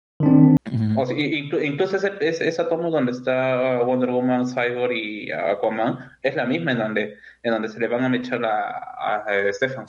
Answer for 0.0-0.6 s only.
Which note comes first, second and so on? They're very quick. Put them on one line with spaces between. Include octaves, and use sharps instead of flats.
D#3 D4 C4